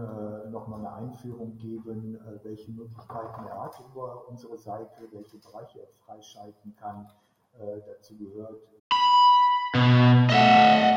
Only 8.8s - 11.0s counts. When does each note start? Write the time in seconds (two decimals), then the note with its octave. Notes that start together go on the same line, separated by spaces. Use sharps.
8.92 B5
9.75 B2
10.30 A3 D#5 E5 F#5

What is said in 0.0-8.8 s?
äh, nochmal eine Einführung geben, äh, welche Möglichkeiten er hat über unsere Seite, welche Bereiche er freischalten kann. Äh, dazu gehört